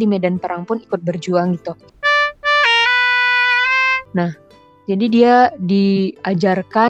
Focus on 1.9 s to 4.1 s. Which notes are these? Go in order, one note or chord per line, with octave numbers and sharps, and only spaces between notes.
D5
D5
A#4
B4
C5